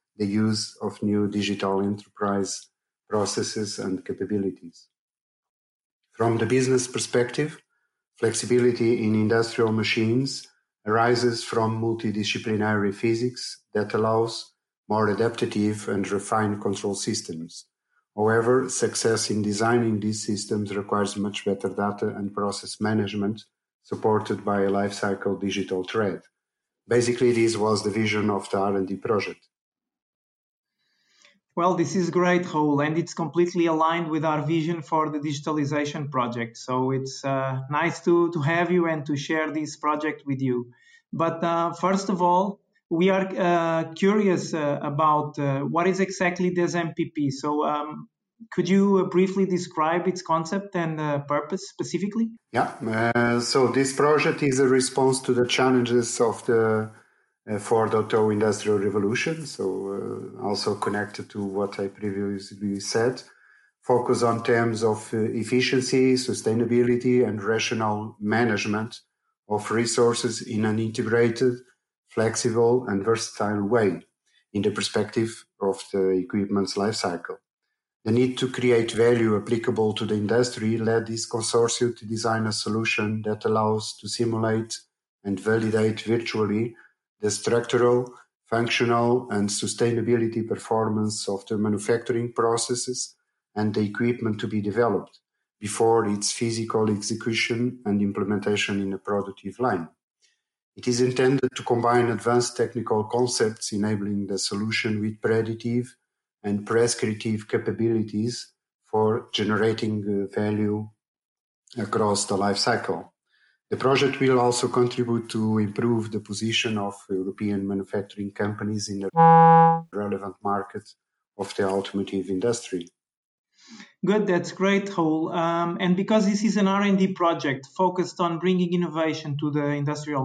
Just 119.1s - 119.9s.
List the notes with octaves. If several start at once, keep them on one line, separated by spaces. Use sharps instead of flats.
E3